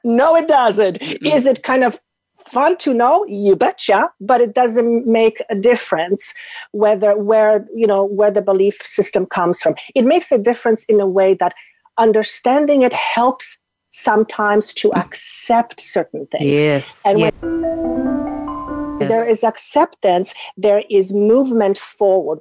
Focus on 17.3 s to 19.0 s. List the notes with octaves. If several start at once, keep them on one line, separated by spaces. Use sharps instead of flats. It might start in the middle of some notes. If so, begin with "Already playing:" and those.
E4 C5
E4 E5
B3 G5
C4
D4 E5
G5
C6
D4 C5